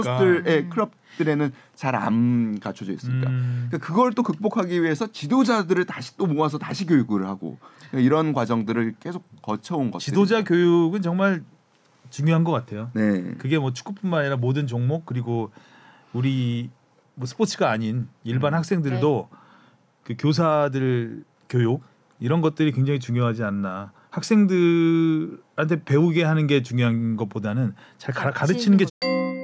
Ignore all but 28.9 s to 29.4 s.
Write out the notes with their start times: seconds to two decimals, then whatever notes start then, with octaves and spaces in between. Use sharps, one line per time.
29.02 F#3 C4 D#4 C5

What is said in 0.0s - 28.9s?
선수들의 클럽들에는 잘 안 갖춰져 있으니까. 음. 그러니까 그걸 또 극복하기 위해서 지도자들을 다시 또 모아서 다시 교육을 하고 그러니까 이런 과정들을 계속 거쳐온 것들. 지도자 교육은 정말 중요한 것 같아요. 네. 그게 뭐 축구뿐만 아니라 모든 종목 그리고 우리 뭐 스포츠가 아닌 일반 음. 학생들도 그 교사들 교육 이런 것들이 굉장히 중요하지 않나. 학생들한테 배우게 하는 게 중요한 것보다는 잘 가, 가르치는 게 것.